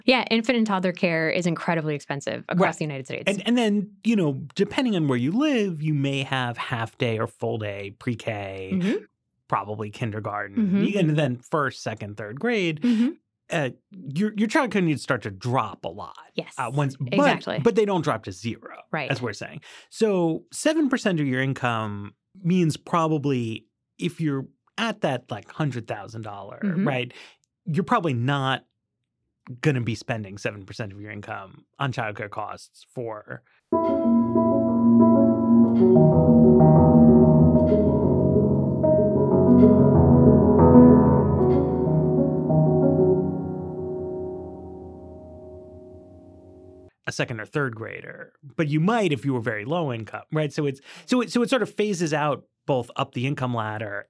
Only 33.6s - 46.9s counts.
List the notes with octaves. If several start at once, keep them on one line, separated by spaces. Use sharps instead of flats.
E4
C#4
A#3
A#2
E4
C#4
A#3
A#2
E4
C#4
A#3
A#2
A#3
F#3
D#3
E2
A#3
F#3
D#3
E2
A#3
F#3
D#3
E2
D#4
G#3
C#3
F#2
D#4
G#3
C#3
F#2
D#4
G#3
C#3
F#2
B3
G#3
C#3
E2
B3
G#3
C#3
E2
B3
G#3
C#3
E2
F#4
C#4
F#3
D#3
F#4
C#4
F#3
D#3
F#4
C#4
F#3